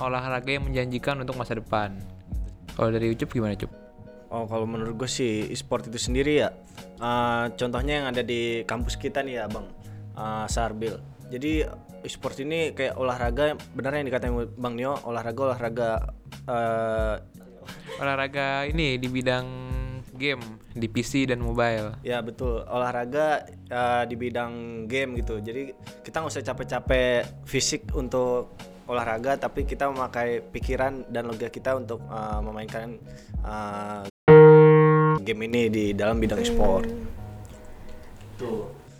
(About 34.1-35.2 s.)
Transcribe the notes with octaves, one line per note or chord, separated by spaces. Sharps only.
D#3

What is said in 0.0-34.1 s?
olahraga yang menjanjikan untuk masa depan. Kalau dari Ucup gimana, Cup? Oh kalau menurut gue sih e-sport itu sendiri ya eh, Contohnya yang ada di kampus kita nih ya bang eh, Sarbil Jadi e-sport ini kayak olahraga Benar yang dikatain Bang Nio Olahraga-olahraga eh, Olahraga ini di bidang game di PC dan mobile. Ya betul olahraga eh, di bidang game gitu Jadi kita nggak usah capek-capek fisik untuk olahraga Tapi kita memakai pikiran dan logika kita untuk eh, memainkan eh,